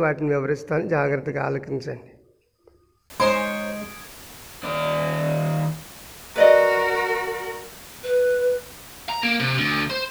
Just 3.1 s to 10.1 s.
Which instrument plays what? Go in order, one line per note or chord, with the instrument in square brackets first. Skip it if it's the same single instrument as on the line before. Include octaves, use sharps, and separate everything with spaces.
[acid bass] G#3 [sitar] D#4 C5 C#5 [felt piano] C6 [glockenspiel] D#6 G#6 D7
[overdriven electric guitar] D#2 D5
[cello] F#4 A#4 [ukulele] B4 D5 D#5
[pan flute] B4
[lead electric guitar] A#5
A#3
C3
D2
C5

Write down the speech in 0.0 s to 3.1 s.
వాటిని వివరిస్తాను. జాగ్రత్తగా ఆలకించండి.